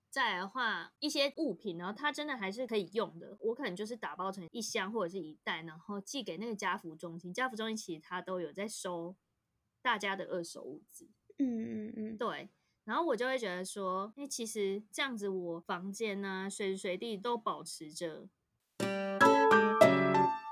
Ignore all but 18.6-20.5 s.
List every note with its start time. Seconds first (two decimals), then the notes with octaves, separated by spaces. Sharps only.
18.80 G3 G4
19.21 C#4 A4 B5 E6 G#6
19.51 G#3 D6 G6
19.81 C#3 F#3 G3 E5
20.14 A5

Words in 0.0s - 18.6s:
再来的话，一些物品，然后它真的还是可以用的，我可能就是打包成一箱或者是一袋，然后寄给那个家福中心。家福中心其实它都有在收大家的二手物资。嗯嗯嗯，对。然后我就会觉得说，哎，其实这样子，我房间呢，随时随地都保持着，